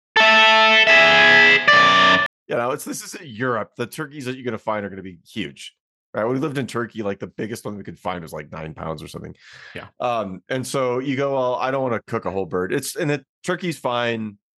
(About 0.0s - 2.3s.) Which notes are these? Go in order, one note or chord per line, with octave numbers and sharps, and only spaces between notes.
A4 E5
G#4 E5
F#2 D5